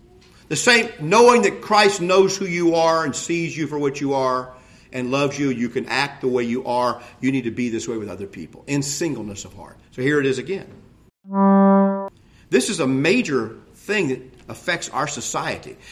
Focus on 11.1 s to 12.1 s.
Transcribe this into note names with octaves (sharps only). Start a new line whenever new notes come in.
G3